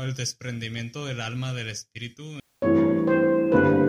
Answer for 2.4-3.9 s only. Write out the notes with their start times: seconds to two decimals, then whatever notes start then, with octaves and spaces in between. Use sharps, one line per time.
2.62 G2 E3 A3 C4 E4 C#5
3.07 C5
3.52 G2 D3 G3 A#3 B4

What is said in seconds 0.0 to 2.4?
El desprendimiento del alma del espíritu.